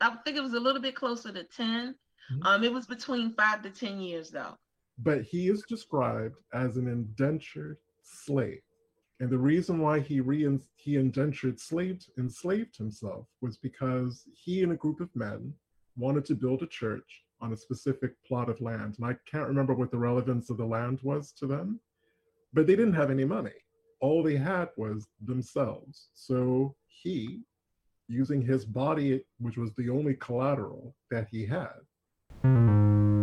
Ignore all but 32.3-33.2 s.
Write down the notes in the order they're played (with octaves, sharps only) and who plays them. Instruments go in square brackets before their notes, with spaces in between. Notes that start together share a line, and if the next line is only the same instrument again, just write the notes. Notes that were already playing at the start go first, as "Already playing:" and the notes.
[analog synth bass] C3
A#2
G#2